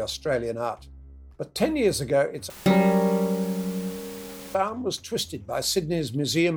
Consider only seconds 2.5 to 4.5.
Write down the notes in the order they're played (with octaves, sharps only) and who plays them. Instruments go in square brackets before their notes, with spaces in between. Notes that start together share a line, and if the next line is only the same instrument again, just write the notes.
[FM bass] F#3 [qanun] G3 [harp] C#4 A#4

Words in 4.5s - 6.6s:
arm was twisted by Sydney's Museum